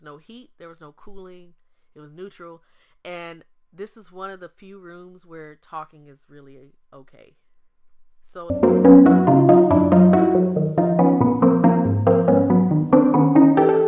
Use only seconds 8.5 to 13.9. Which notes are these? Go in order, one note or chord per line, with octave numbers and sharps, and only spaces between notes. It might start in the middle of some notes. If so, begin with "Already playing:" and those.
Already playing: F#2 C4 D4
F#3 A#3 C4
F#2 B3 C#4
F#2 E4 F#4
C#3 D#4 F4
F#3 D#4 F4
F#2 D4 E4
F#3 D#4 F4
G2 E4 F#4
F#3
D#3
F3 D#4 F4
F3 B3 C#4
A#2 B3
F3 A#3 C4
F3 A#3 C4
G#2
F3 A#3 C4
G#2 B3 C#4
F#3 B3
D#3
D#3 C4 D4
D#3 B3 C#4
E3 C#4 D#4
E3 G4 A4
A4